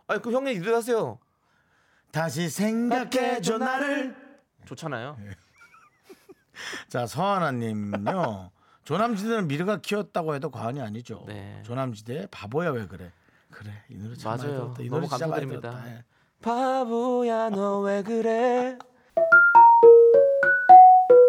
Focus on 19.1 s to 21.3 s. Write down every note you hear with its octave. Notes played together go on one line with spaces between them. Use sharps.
E5
F6
A#5
A#4
C#5
F#6
F#5
B4